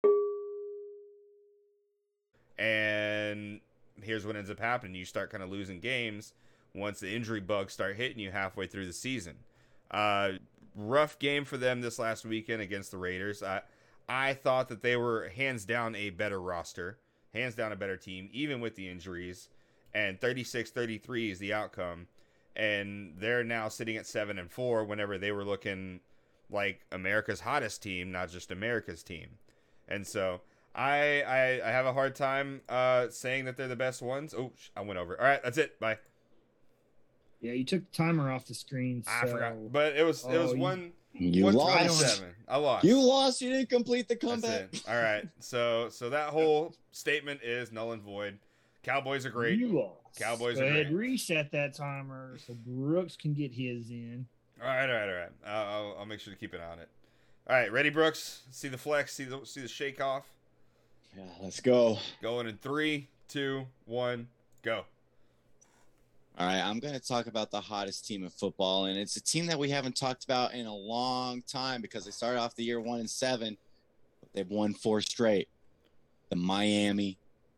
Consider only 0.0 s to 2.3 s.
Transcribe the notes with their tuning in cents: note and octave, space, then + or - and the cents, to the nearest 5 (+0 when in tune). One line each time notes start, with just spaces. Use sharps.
G#4 -25